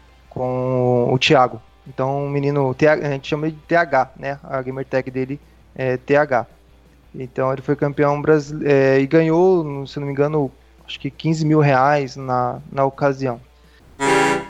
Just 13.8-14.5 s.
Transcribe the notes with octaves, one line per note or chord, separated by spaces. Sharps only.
C#3 E3 G3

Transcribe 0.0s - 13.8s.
Com o Thiago. Então, o menino, a gente chama de TH, né? A gamer tag dele é TH. Então, ele foi campeão brasileiro é, e ganhou, se não me engano, acho que 15 mil reais na, na ocasião.